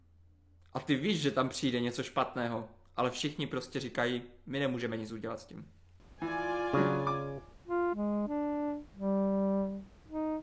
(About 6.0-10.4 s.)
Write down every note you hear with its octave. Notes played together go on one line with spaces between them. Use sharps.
E3 F4 D5 G#5
C#3 F#3 D4
D6
F4
G#3
D4
G3
D#4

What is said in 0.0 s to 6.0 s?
A ty víš, že tam přijde něco špatného, ale všichni prostě říkají, my nemůžeme nic udělat s tím.